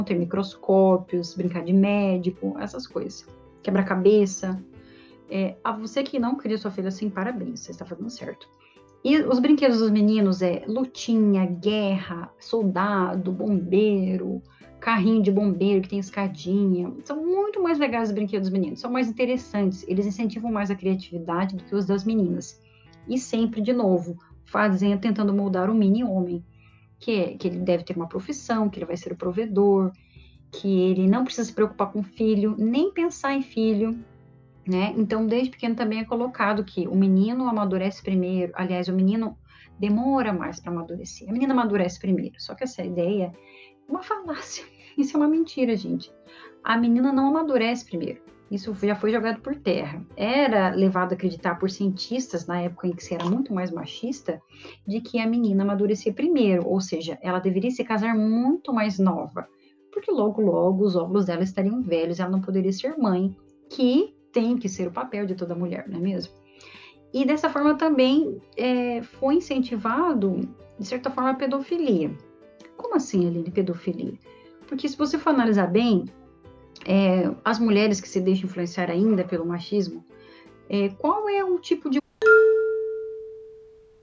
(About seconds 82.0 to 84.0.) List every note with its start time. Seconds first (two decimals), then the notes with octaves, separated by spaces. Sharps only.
82.22 A4 F6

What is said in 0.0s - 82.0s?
ter microscópios, brincar de médico, essas coisas. Quebra-cabeça, é, a você que não cria sua filha assim, parabéns, você está fazendo certo. E os brinquedos dos meninos é lutinha, guerra, soldado, bombeiro, carrinho de bombeiro que tem escadinha. São muito mais legais os brinquedos dos meninos, são mais interessantes. Eles incentivam mais a criatividade do que os das meninas. E sempre, de novo, fazendo, tentando moldar o mini homem, que é que ele deve ter uma profissão, que ele vai ser o provedor, que ele não precisa se preocupar com filho, nem pensar em filho, né? Então, desde pequeno também é colocado que o menino amadurece primeiro, aliás, o menino demora mais para amadurecer. A menina amadurece primeiro. Só que essa ideia é uma falácia. Isso é uma mentira, gente. A menina não amadurece primeiro. Isso já foi jogado por terra. Era levado a acreditar por cientistas, na época em que se era muito mais machista, de que a menina amadurecia primeiro, ou seja, ela deveria se casar muito mais nova, porque logo, logo os óvulos dela estariam velhos, ela não poderia ser mãe, que tem que ser o papel de toda mulher, não é mesmo? E dessa forma também é, foi incentivado, de certa forma, a pedofilia. Como assim, Aline, pedofilia? Porque se você for analisar bem, é, as mulheres que se deixam influenciar ainda pelo machismo, é, qual é o tipo de